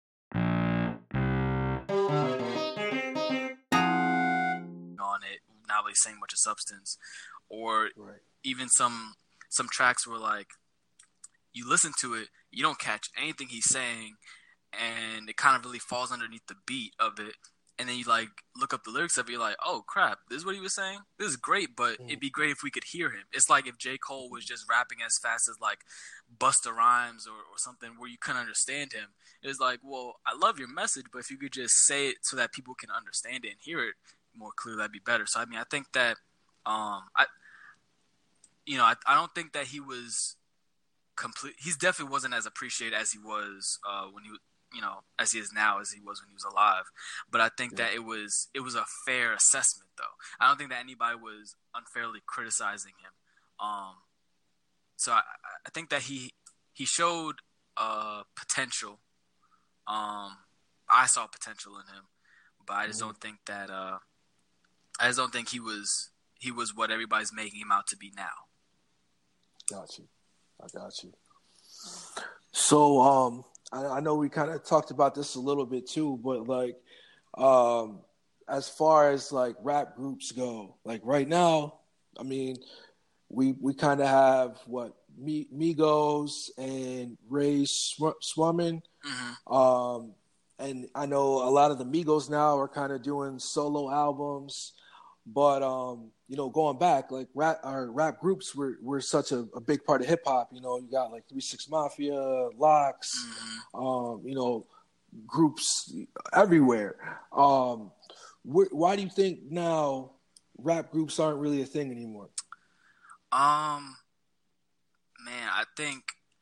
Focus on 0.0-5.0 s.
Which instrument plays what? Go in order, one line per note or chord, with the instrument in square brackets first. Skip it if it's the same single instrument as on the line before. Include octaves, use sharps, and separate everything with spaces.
[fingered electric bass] A#1
C2
[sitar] G3
D3
B2
A#2
D#4
G#3
C4
D#4
C4
[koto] F3 G#4 A#5 [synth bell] C4 [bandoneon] F5 F#5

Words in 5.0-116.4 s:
on it, not really saying much of substance, or right. even some some tracks were like you listen to it, you don't catch anything he's saying, and it kind of really falls underneath the beat of it. And then you like look up the lyrics of it, you're like, oh crap, this is what he was saying. This is great, but mm. it'd be great if we could hear him. It's like if J Cole was just rapping as fast as like Busta Rhymes or, or something where you couldn't understand him. It's like, well, I love your message, but if you could just say it so that people can understand it and hear it more clearly, that'd be better. So I mean, I think that, um, I, you know, I, I don't think that he was complete. He definitely wasn't as appreciated as he was uh, when he, you know, as he is now, as he was when he was alive. But I think yeah. that it was it was a fair assessment, though. I don't think that anybody was unfairly criticizing him. Um, so I, I think that he he showed uh, potential. Um, I saw potential in him, but I just mm-hmm. don't think that. Uh, I just don't think he was he was what everybody's making him out to be now. Gotcha. I got you. So, um, I, I know we kind of talked about this a little bit too, but like, um, as far as like rap groups go, like right now, I mean, we we kind of have what Migos and Rae Sremmurd. Mm-hmm. Um, and I know a lot of the Migos now are kind of doing solo albums, but um, you know, going back, like rap our rap groups were were such a, a big part of hip hop. You know, you got like Three Six Mafia, LOX, mm-hmm. um, you know, groups everywhere. Um, wh- why do you think now rap groups aren't really a thing anymore? Um, man, I think